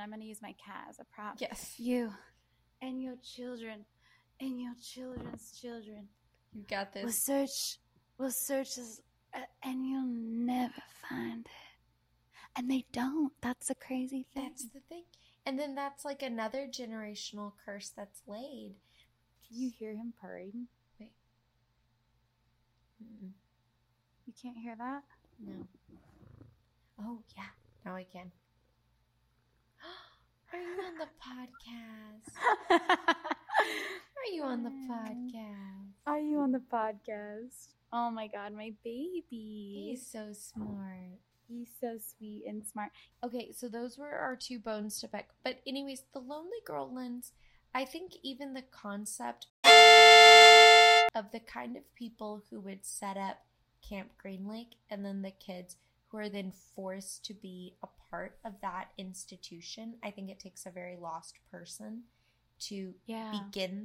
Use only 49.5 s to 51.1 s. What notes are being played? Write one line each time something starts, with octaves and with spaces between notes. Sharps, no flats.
A4 F5